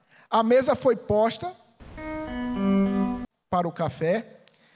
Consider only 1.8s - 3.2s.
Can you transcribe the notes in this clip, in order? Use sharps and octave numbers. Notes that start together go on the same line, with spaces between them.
D#4
B3
G3
B3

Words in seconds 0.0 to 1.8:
a mesa foi posta